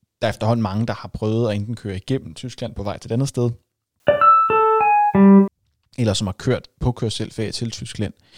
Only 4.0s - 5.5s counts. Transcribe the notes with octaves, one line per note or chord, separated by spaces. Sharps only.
D5
E6
A4
G#5
G3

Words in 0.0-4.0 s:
der er efterhånden mange, der har prøvet at enten køre igennem Tyskland på vej til et andet sted,